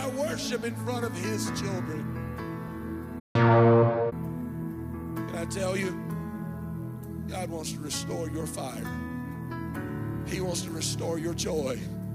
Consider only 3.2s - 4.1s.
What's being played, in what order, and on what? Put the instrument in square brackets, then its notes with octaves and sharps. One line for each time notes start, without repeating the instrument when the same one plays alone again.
[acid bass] A#2